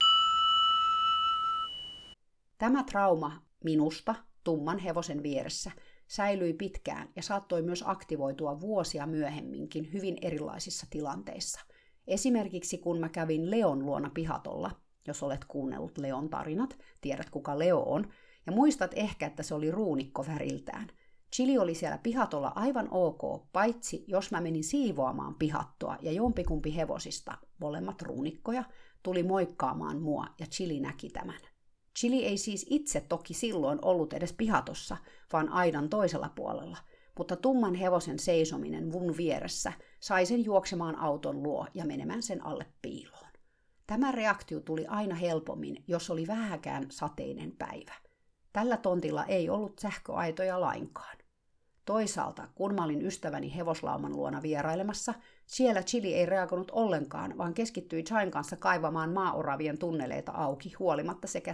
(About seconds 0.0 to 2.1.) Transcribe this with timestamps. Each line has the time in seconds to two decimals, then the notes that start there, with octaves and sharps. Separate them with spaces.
0.01 E6 F#7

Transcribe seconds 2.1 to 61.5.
Tämä trauma minusta, tumman hevosen vieressä, säilyi pitkään ja saattoi myös aktivoitua vuosia myöhemminkin hyvin erilaisissa tilanteissa. Esimerkiksi kun mä kävin Leon luona pihatolla– jos olet kuunnellut Leon tarinat, tiedät kuka Leo on, ja muistat ehkä, että se oli ruunikko väriltään. Chili oli siellä pihatolla aivan ok, paitsi jos mä menin siivoamaan pihattoa ja jompikumpi hevosista, molemmat ruunikkoja, tuli moikkaamaan mua ja Chili näki tämän. Chili ei siis itse toki silloin ollut edes pihatossa, vaan aidan toisella puolella, mutta tumman hevosen seisominen mun vieressä sai sen juoksemaan auton luo ja menemään sen alle piiloon. Tämä reaktio tuli aina helpommin, jos oli vähäkään sateinen päivä. Tällä tontilla ei ollut sähköaitoja lainkaan. Toisaalta, kun mä olin ystäväni hevoslauman luona vierailemassa, siellä Chili ei reagoinut ollenkaan, vaan keskittyi Chain kanssa kaivamaan maaoravien tunneleita auki huolimatta sekä